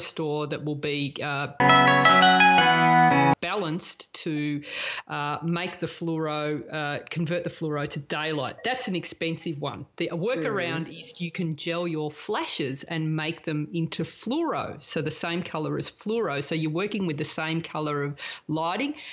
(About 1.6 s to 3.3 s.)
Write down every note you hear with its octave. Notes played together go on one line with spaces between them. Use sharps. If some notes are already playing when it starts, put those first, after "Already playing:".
Already playing: C#3 F#3 B3
E5
C#5
F#3 C#4 E5
F#5
G#5
E3 B3 F#5
C#3 E3 C#4